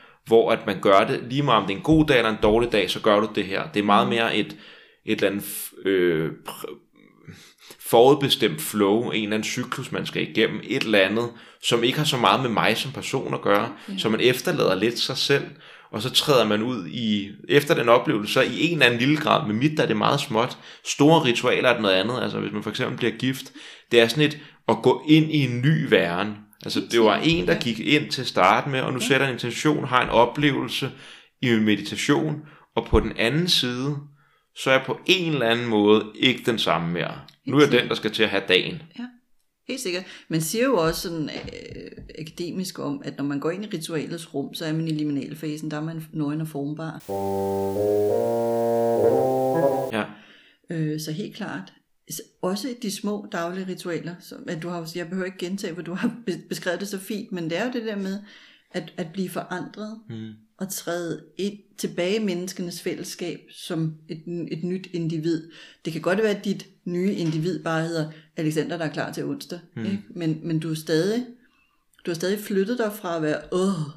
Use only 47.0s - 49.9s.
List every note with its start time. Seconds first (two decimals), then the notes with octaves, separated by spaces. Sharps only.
47.09 G2
47.75 G#2
48.09 A#2
48.96 G#2
49.03 A#2
49.10 C3
49.54 E3
49.62 C#3
49.69 C3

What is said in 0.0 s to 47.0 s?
hvor at man gør det, lige meget om det er en god dag eller en dårlig dag, så gør du det her. Det er meget mere et, et eller andet øh, forudbestemt flow, en eller anden cyklus, man skal igennem, et eller andet, som ikke har så meget med mig som person at gøre, mm. så man efterlader lidt sig selv, og så træder man ud i, efter den oplevelse, så i en eller anden lille grad, med mit der er det meget småt, store ritualer er noget andet, altså hvis man for eksempel bliver gift, det er sådan et at gå ind i en ny verden, altså det var en, der gik ind til at starte med, og nu sætter en intention, har en oplevelse i en meditation, og på den anden side, så er jeg på en eller anden måde ikke den samme mere. Nu er jeg den, der skal til at have dagen. Ja. Helt sikkert. Man siger jo også sådan øh, akademisk om, at når man går ind i ritualets rum, så er man i liminalfasen, der er man nøgen og formbar.